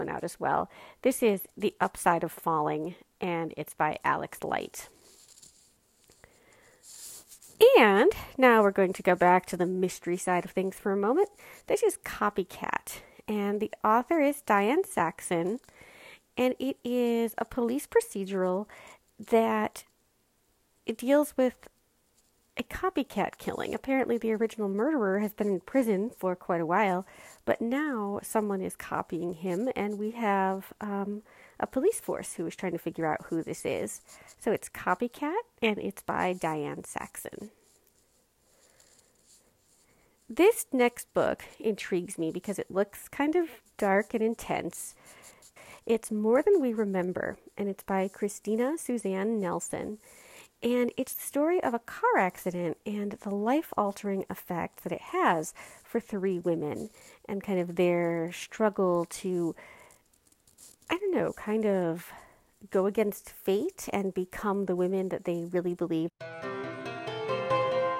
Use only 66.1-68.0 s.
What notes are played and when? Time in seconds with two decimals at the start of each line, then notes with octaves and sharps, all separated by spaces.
66.21 E3
66.42 G3 C4
66.64 E3
66.86 A#3
67.07 E3 A4
67.28 G3 A#3 C5
67.50 E3 C5
67.72 A#3